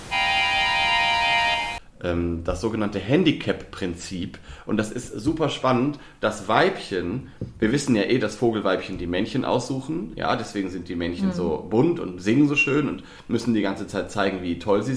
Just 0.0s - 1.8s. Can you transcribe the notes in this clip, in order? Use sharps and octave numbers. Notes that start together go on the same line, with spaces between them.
D#5 F5 G5 G#5 A#5 B5